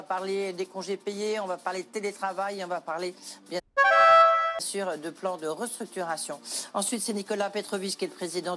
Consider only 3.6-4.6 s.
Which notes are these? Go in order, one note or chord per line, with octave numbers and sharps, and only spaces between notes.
C#5
G5
E5